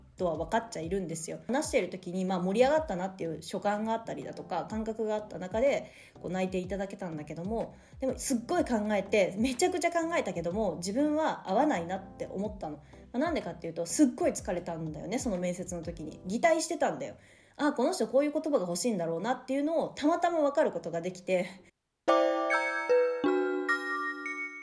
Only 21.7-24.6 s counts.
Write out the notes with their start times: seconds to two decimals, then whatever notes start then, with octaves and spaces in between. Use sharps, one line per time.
22.08 E4 C5 D5 E5 G5 D6
22.50 A#5 E6 G6 G#6 C#7
22.89 B4
23.24 D4 F#4 F6
23.69 D6 F6 A#6
24.26 C#7